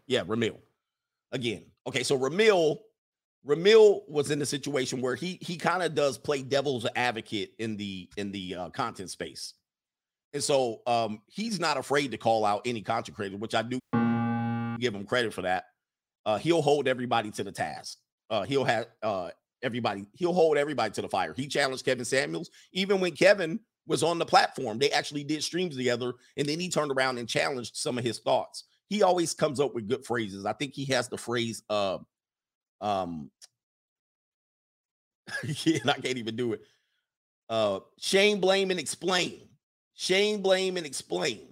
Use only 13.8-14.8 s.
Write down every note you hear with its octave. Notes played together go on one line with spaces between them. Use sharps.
A#2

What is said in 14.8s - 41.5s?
give him credit for that. Uh he'll hold everybody to the task. Uh he'll have uh everybody, he'll hold everybody to the fire. He challenged Kevin Samuels, even when Kevin was on the platform. They actually did streams together, and then he turned around and challenged some of his thoughts. He always comes up with good phrases. I think he has the phrase uh um yeah, I can't even do it. Uh shame, blame, and explain. Shame, blame, and explain.